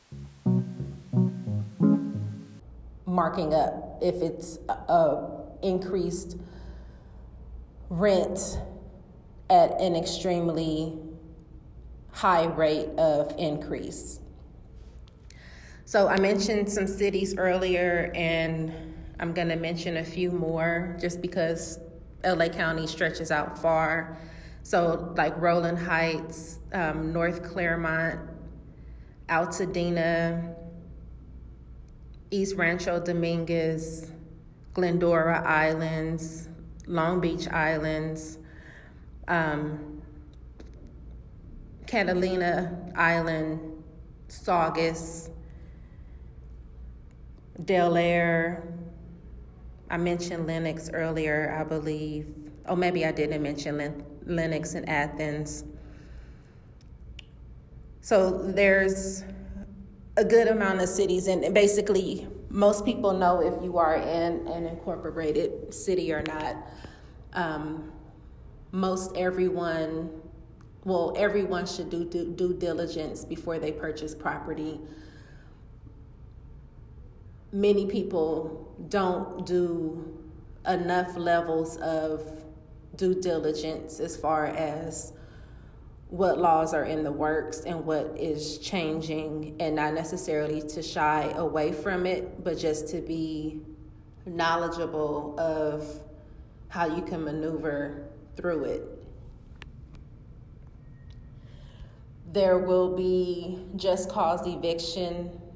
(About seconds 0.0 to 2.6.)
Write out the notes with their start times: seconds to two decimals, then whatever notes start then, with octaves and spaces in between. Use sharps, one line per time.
0.12 C#2
0.46 B2 F#3
0.79 C#2
1.13 B2 F#3
1.47 G#2
1.80 E3 G#3 C#4
2.14 G#2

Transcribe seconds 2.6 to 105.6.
marking up if it's a, increased rent at an extremely high rate of increase. So I mentioned some cities earlier, and I'm going to mention a few more just because LA County stretches out far. So, like Rowland Heights, um, North Claremont, Altadena, East Rancho Dominguez, Glendora Islands, Long Beach Islands, um, Catalina Island, Saugus, Del Aire. I mentioned Lennox earlier, I believe. Oh, maybe I didn't mention Lennox and Athens. So there's a good amount of cities, and basically, most people know if you are in an incorporated city or not. Um, most everyone, well, everyone should do due, due diligence before they purchase property. Many people don't do enough levels of due diligence as far as what laws are in the works and what is changing, and not necessarily to shy away from it, but just to be knowledgeable of how you can maneuver through it. There will be just cause eviction